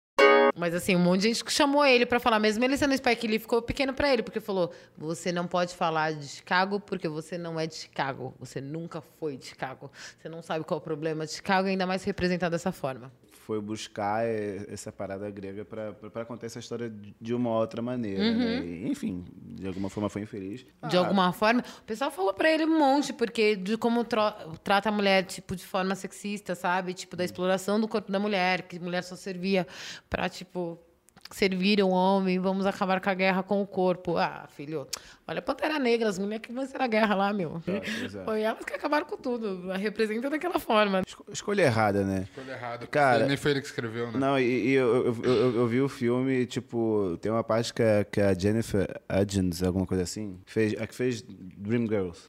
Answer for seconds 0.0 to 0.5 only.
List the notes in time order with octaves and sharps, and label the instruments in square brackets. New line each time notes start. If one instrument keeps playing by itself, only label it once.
[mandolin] B3 D#4 G#4 C#5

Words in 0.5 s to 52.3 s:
Mas assim, um monte de gente chamou ele pra falar, mesmo ele sendo Spike Lee, ficou pequeno pra ele, porque falou: você não pode falar de Chicago porque você não é de Chicago. Você nunca foi de Chicago. Você não sabe qual é o problema de Chicago, ainda mais representado dessa forma. Foi buscar eh, essa parada grega pra contar essa história de- de uma outra maneira, né? E, enfim, de alguma forma foi infeliz. De Ah, alguma forma. O pessoal falou pra ele um monte, porque de como trata a mulher, tipo, de forma sexista, sabe? Tipo, da exploração do corpo da mulher, que a mulher só servia pra, tipo, servir um homem, vamos acabar com a guerra com o corpo. Ah, filho, olha Pantera Negra, as mulheres que venceram a guerra lá, meu. exato. Foi elas que acabaram com tudo. Representa daquela forma. Esco- Escolha errada, né? Escolha errada. Cara- Nem foi ele que escreveu, né? Não, e, e eu, eu, eu, eu vi o filme, tipo, tem uma parte que a, que a Jennifer Hudgens, alguma coisa assim, fez, a que fez Dreamgirls.